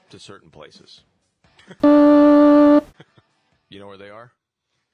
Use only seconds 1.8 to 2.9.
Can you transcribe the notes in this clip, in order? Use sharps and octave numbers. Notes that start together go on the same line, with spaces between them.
D4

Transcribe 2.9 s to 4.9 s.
you know where they are?